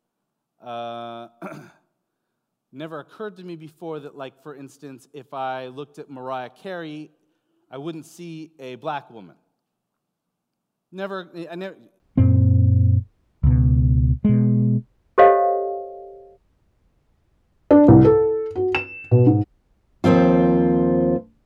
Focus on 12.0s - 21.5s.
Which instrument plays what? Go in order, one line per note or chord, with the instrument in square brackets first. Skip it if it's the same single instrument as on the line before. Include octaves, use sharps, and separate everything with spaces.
[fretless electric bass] F#2 A#2 C4
C#2 B2
B2 G#3
[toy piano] G4 A4 C5 C#5 D#5 F5
[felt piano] D4
C2
A4
F#4
E7
B2
G#2
[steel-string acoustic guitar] D#2 F3 C4 F4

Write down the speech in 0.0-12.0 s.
Uh, never occurred to me before that, like, for instance, if I looked at Mariah Carey, I wouldn't see a black woman. Never, I never,